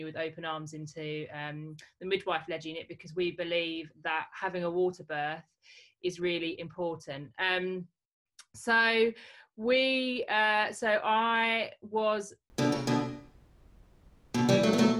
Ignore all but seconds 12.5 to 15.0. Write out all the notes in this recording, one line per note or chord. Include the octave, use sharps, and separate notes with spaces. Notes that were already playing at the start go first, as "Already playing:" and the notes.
B2 D3
C#3
B2 D3
B2 D3
E3 G3
F#3 A3
B3
F#3 A3